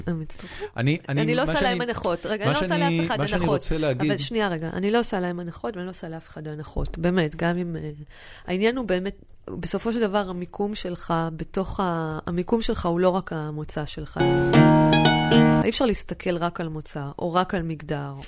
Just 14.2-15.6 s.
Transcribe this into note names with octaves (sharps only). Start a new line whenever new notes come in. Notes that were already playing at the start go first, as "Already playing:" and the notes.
Already playing: C#3 F3 A#3 F#5 G#5
D#3 A#3
G#5
F#5
D#3 A#3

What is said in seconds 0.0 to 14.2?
הם יצטרכו. אני, אני לא מה עושה להם הנחות. רגע, אני לא עושה לאף אחד מה שאני הנחות. רוצה להגיד- אבל שנייה רגע, אני לא עושה להם הנחות ואני לא עושה לאף אחד הנחות. באמת, גם אם... אה, העניין הוא באמת, בסופו של דבר המיקום שלך, בתוך ה... המיקום שלך הוא לא רק המוצא שלך.